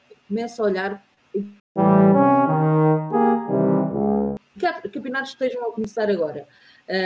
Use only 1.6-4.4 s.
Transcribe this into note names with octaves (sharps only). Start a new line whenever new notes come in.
A2 E3 G3
C3 C#4
D#3
A#3 G4 G#4
C3 D#3 E3 G3
C#2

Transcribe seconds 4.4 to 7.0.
campeonatos que estejam a começar agora.